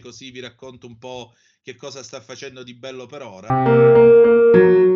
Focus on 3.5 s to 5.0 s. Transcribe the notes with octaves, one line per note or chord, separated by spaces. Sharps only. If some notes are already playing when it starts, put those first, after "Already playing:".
Already playing: C3
A#3
A#3
A#3
F#3